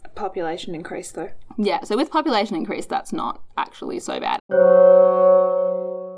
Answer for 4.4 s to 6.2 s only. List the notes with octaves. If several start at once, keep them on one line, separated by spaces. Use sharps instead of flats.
F#3 C5 C#5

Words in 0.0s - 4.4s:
population increase though. Yeah, so with population increase, that's not actually so bad.